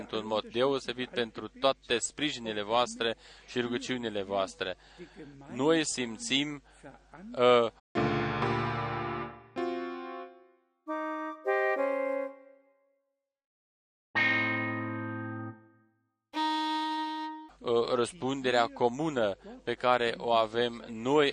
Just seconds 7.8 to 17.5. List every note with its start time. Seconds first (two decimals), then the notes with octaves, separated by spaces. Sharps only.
7.95 C#2 A#2 D3 A3 F4
8.42 D2 A#2 G4 B5
9.56 C4 F4 F#4
10.88 D#4 D6
11.45 G4 C5 D#5
11.77 C#4 C5
14.15 A2 C4 D#4
16.34 D#4